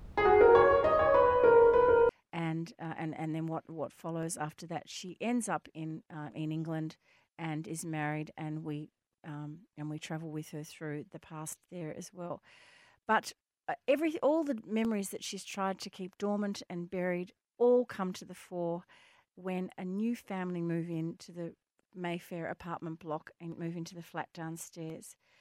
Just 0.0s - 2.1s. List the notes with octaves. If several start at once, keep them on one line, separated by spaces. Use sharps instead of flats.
G#4
F#4
A#4
C#5
D#5
C#5
B4
A#4
B4
A#4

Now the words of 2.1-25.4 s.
and uh, and and then what what follows after that? She ends up in uh, in England and is married, and we um, and we travel with her through the past there as well. But uh, every all the memories that she's tried to keep dormant and buried all come to the fore when a new family move into the Mayfair apartment block and move into the flat downstairs,